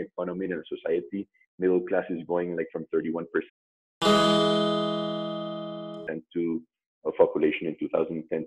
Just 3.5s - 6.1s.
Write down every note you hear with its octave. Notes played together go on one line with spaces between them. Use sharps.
E3 G#3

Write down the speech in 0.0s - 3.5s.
economy and a society. Middle class is going like from 31%